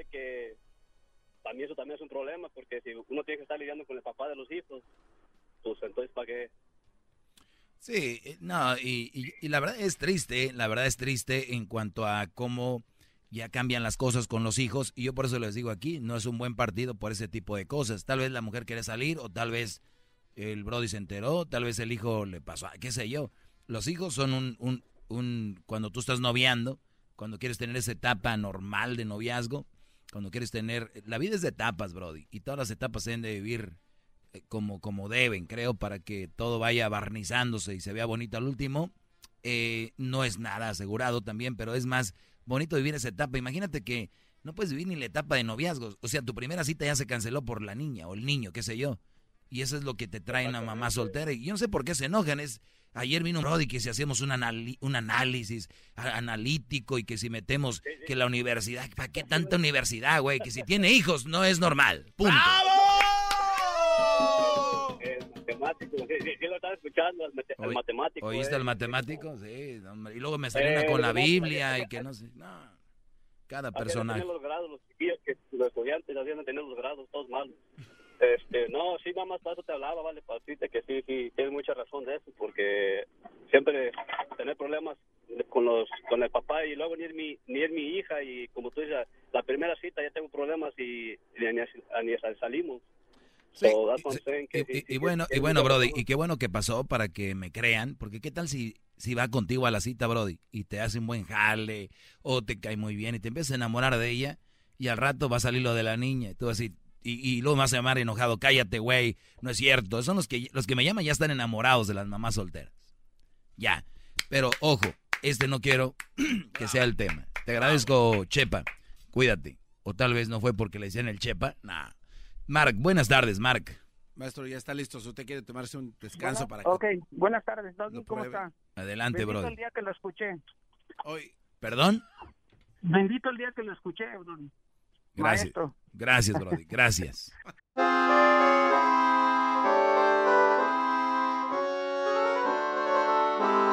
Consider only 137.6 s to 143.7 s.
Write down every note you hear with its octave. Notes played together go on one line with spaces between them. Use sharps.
C4 F4 G#4 C5
D5
C#5
C#5
C4 E4 G#4 C5
A3 D4 G4 C#5
C5
B4
B4
C4 E4 G#4 C5
C#4 F#4 C#5
G#4
A4
A#4
B4
A3 D4 F#4 C5
C5
C#5
C5
A4
G#3 C4 E4 G4 A4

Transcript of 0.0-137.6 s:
que para mí eso también es un problema, porque si uno tiene que estar lidiando con el papá de los hijos, pues entonces, ¿para qué? Sí, eh, no, y, y- la verdad es triste, la verdad es triste en cuanto a cómo ya cambian las cosas con los hijos. Y yo por eso les digo aquí, no es un buen partido por ese tipo de cosas. Tal vez la mujer quiere salir, o tal vez el Brody se enteró, tal vez el hijo le pasó, qué sé yo. Los hijos son un, un, cuando tú estás noviando, cuando quieres tener esa etapa normal de noviazgo, cuando quieres tener, la vida es de etapas, Brody, y todas las etapas se deben de vivir eh, como, como deben, creo, para que todo vaya barnizándose y se vea bonito al último. Eh, no es nada asegurado también, pero es más bonito vivir esa etapa. Imagínate que no puedes vivir ni la etapa de noviazgos. O sea, tu primera cita ya se canceló por la niña o el niño, qué sé yo. Y eso es lo que te trae una mamá soltera. Y yo no sé por qué se enojan. Es, ayer vino un Brody que si hacemos un, anali- un análisis a- analítico y que si metemos que la universidad, ¿para qué tanta universidad, güey? Que si tiene hijos no es normal. Punto. El matemático, sí, sí, sí lo estaba escuchando, el, mate- el Oí- matemático. ¿Oíste eh. al matemático? Sí, hombre. y luego me salió una Eh, con la Biblia y que no sé. No, cada personaje. los grados, los que los estudiantes tener los grados, todos malos. Este, no, sí, mamá, para eso te hablaba, vale, para decirte que sí, sí, tienes mucha razón de eso, porque siempre tener problemas con los con el papá y luego ni es mi ni es mi hija y como tú dices la primera cita ya tengo problemas y, ni, salimos. Y, bueno, y bueno, Brody, y qué bueno que pasó para que me crean, porque qué tal si, si va contigo a la cita, Brody, y te hace un buen jale, o te cae muy bien, y te empiezas a enamorar de ella, y al rato va a salir lo de la niña, y tú así, y, y luego me vas a llamar enojado, cállate, güey, no es cierto. Son los que, los que me llaman ya están enamorados de las mamás solteras. Ya, pero ojo, este no quiero que sea el tema. Te agradezco, Chepa, cuídate. O tal vez no fue porque le decían el Chepa, nah. Mark, buenas tardes, Mark. Maestro, ya está listo. Si usted quiere tomarse un descanso para que... Ok, buenas tardes. ¿Cómo está? Adelante, Bendito Brody. el día que lo escuché. Hoy. ¿Perdón? Bendito el día que lo escuché, Brody. Gracias. Maestro. Gracias, Brody. Gracias.